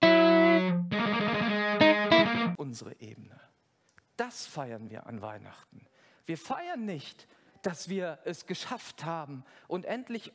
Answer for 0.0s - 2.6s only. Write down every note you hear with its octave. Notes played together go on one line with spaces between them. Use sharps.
F#3 E4
G#3
A#3
G#3
A#3
G#3
A#3
G#3
A#3
G#3
G#3 D#4
A#3 E4
G#3
A#3
A#3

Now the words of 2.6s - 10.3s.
unsere Ebene. Das feiern wir an Weihnachten. Wir feiern nicht, dass wir es geschafft haben und endlich